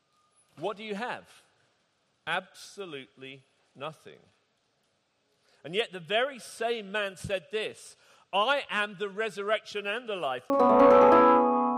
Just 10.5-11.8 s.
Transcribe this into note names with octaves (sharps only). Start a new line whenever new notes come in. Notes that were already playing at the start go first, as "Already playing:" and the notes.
Already playing: C#4
B3
A3
C#4
A4
G#4
E4